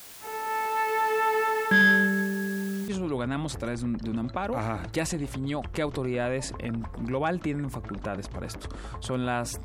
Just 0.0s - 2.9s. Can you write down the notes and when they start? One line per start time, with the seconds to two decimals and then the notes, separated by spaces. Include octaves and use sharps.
0.27 A4
1.71 G3 G#6